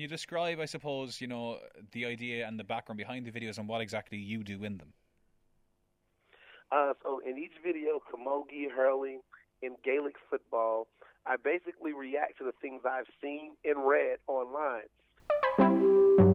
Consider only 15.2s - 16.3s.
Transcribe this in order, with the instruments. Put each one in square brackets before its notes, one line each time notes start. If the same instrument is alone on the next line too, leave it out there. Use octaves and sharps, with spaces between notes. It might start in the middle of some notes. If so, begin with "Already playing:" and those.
[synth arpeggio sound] D5
C5 G#5 B5
G3 C4 E4
[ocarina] G4
[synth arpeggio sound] G2 F#3